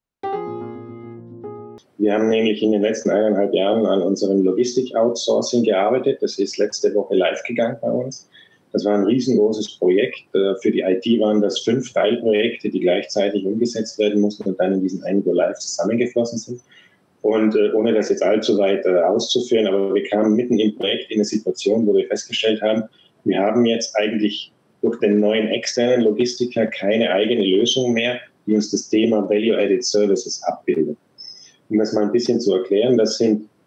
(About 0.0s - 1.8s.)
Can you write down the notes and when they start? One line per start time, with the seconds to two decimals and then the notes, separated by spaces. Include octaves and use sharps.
0.23 G4
0.33 F3 G#4
0.47 A#2
0.61 A#2
0.75 A#2
0.88 A#2
1.03 A#2
1.17 F3
1.31 A#2
1.44 A#2 G#4
1.58 A#2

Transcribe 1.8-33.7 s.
Wir haben nämlich in den letzten eineinhalb Jahren an unserem Logistik-Outsourcing gearbeitet. Das ist letzte Woche live gegangen bei uns. Das war ein riesengroßes Projekt. Äh, für die IT waren das fünf Teilprojekte, die gleichzeitig umgesetzt werden mussten und dann in diesen einen Go Live zusammengeflossen sind. Und äh, ohne das jetzt allzu weit äh, auszuführen, aber wir kamen mitten im Projekt in eine Situation, wo wir festgestellt haben, wir haben jetzt eigentlich durch den neuen externen Logistiker keine eigene Lösung mehr, die uns das Thema Value-Added Services abbildet. Um das mal ein bisschen zu erklären, das sind